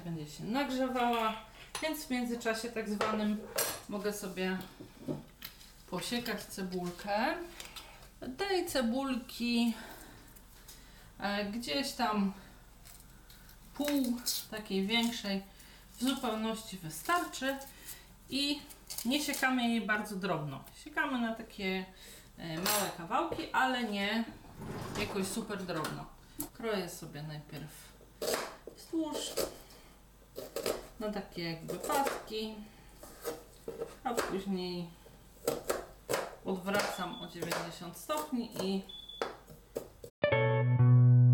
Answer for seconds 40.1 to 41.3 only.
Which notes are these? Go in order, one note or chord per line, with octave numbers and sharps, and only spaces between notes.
D5
B2 A4 C#5
B2